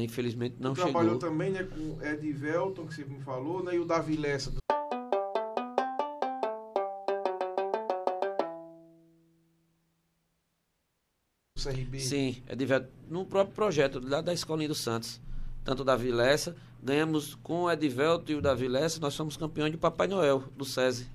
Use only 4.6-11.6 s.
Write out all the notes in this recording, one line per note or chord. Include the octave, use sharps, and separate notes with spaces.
D4
B3
G3
A3
B3
C4
D4
C4
A3
G3
G3
F#3
F#3
G3
A3
F#3
F#3
G3
E3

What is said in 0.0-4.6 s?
Infelizmente não chegou. trabalhou também, né, com Edivelton, que você me falou, né, e o Davi Lessa, do